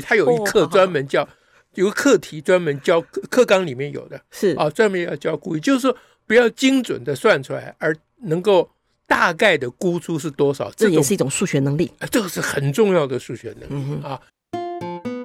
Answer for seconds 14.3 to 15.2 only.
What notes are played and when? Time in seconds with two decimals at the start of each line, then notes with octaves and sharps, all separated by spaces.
14.53 F4
14.81 F3
15.05 B3